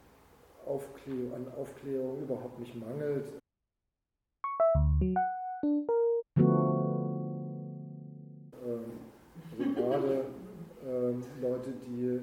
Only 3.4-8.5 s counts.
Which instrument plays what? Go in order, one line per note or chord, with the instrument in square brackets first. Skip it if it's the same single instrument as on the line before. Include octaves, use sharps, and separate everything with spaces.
[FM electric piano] C#6
E5
D2
F#3
F#5
D4
A#4
[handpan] D3 F3 A3 B3 F#4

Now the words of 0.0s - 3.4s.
Aufklär an Aufklärung überhaupt nicht mangelt.